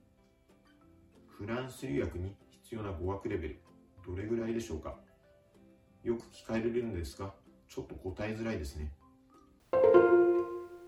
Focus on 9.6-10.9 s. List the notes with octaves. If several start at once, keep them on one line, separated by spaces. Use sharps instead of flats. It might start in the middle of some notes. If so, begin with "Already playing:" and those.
C5
A#4
F4